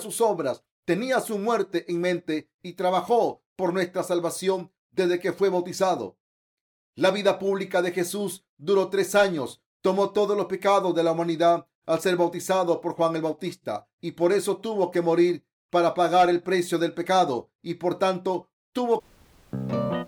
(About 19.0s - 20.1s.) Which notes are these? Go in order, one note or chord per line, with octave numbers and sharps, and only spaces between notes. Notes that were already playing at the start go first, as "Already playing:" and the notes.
C2
D#2 D5
F3 B3 D#5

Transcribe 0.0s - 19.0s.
sus obras. Tenía su muerte en mente y trabajó por nuestra salvación desde que fue bautizado. La vida pública de Jesús duró tres años. Tomó todos los pecados de la humanidad al ser bautizado por Juan el Bautista y por eso tuvo que morir para pagar el precio del pecado y por tanto tuvo